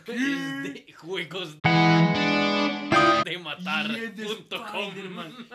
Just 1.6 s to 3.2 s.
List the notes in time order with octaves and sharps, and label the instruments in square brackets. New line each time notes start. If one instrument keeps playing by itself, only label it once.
[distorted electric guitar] E3 [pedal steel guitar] G#3 B3 F#5
[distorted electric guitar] D4
[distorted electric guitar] A3 D5 [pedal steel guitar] E4 F4 G5 [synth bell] D#6 G6 C7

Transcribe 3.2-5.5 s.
de matar. Y es de. Spider-Man.